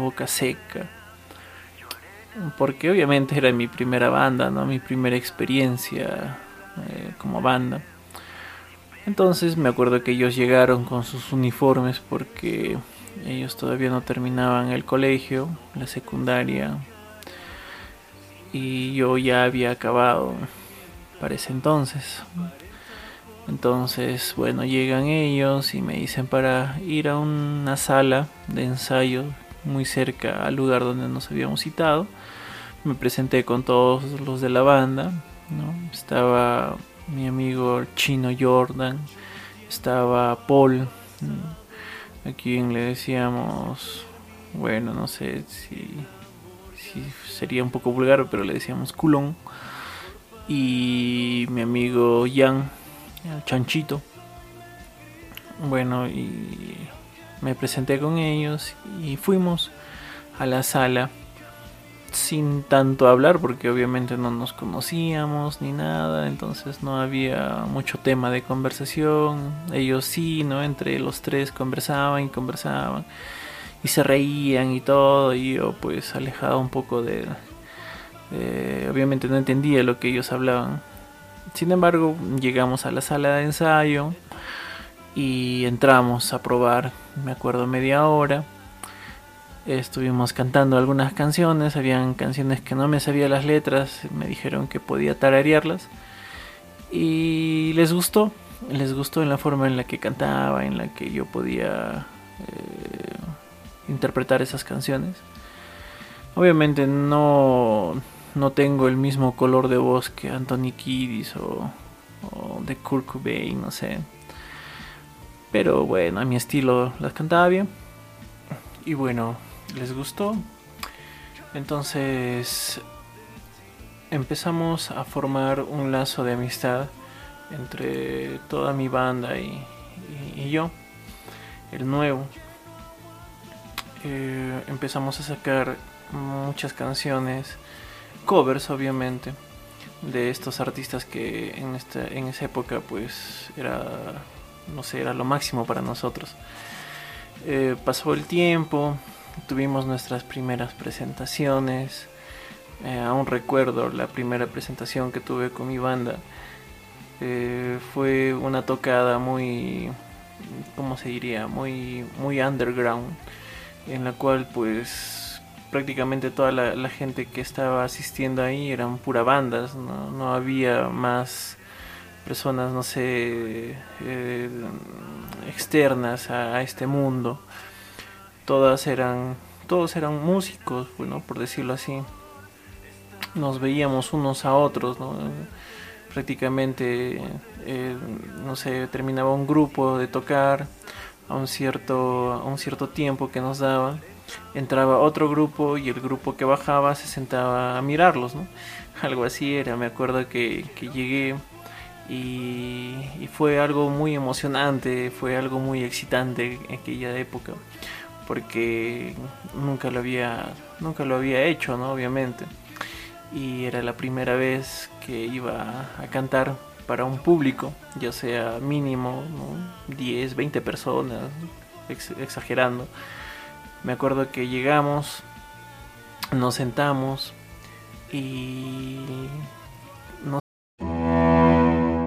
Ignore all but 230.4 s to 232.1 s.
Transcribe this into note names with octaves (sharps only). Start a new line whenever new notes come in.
E2 E3